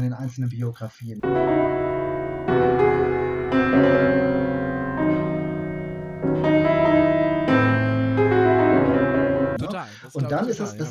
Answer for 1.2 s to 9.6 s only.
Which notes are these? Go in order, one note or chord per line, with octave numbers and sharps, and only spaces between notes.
E2 C#3 E3 F#4
E4
D#4
E4
E2 C3 E3 F#4
G#4
C4
E2 C#3 F#3 C#4
C4
C#4
F#2 D#3 F#3 D#4
E2 D#3 F#3 C#4
D#4
E4
E4
D#4
A2 E3 C4
G#4
F#4
E4
D#4
E2 C#3 E3 C#4
C#4
C4
C#4
C4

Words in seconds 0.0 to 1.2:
in den einzelnen Biografien.